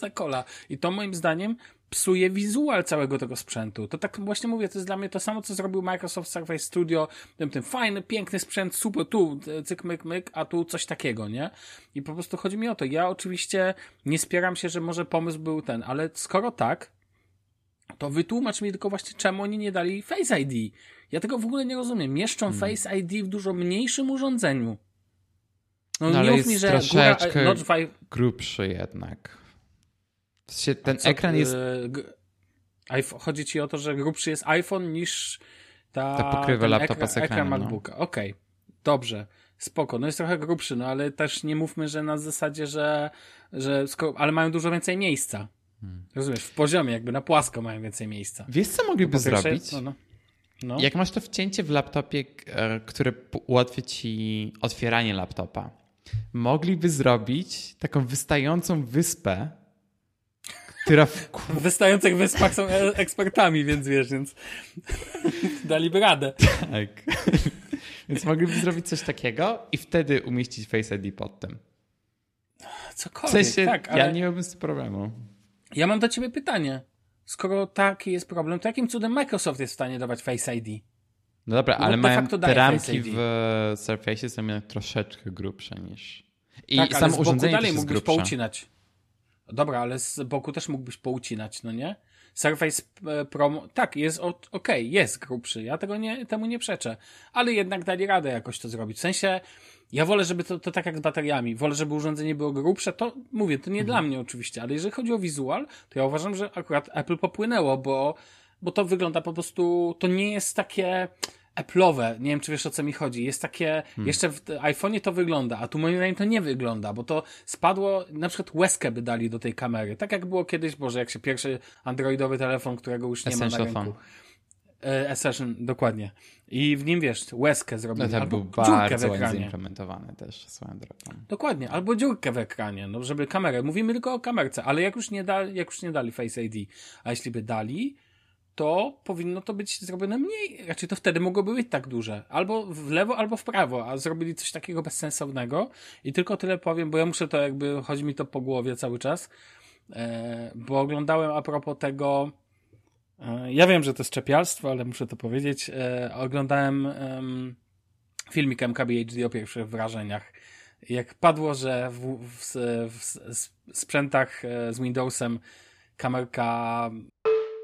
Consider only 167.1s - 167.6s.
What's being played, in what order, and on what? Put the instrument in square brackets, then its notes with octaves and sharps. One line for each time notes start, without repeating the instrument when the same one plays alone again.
[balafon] A4